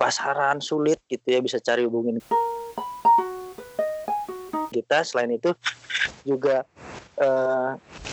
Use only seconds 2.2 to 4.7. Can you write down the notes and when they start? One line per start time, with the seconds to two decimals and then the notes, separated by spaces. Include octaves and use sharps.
2.31 A#4
2.78 B5
3.05 A#5
3.18 F#4
3.58 B4
3.79 D#5
4.08 G#5
4.28 F#4
4.53 D#4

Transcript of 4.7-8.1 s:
kita. Selain itu juga eh,